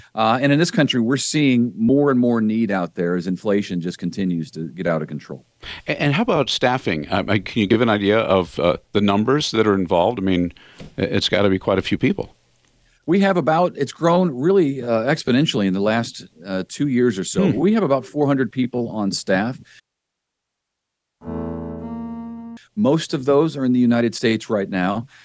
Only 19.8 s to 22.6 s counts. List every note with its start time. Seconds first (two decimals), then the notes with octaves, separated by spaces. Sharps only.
21.23 E2 A3
21.80 A#3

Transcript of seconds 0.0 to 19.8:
Uh, and in this country, we're seeing more and more need out there as inflation just continues to get out of control. And how about staffing? Uh, can you give an idea of uh, the numbers that are involved? I mean, it's got to be quite a few people. We have about, it's grown really uh, exponentially in the last uh, two years or so. Hmm. We have about 400 people on staff.